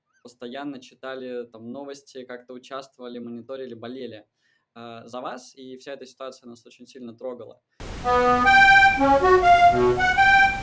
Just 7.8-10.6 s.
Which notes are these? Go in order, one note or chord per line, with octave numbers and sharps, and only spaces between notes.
B3
G5
C#4
F#4
F5
B2
F#5
G5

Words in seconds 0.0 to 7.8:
постоянно читали там новости, как-то участвовали, мониторили, болели э, за вас, и вся эта ситуация нас очень сильно трогала.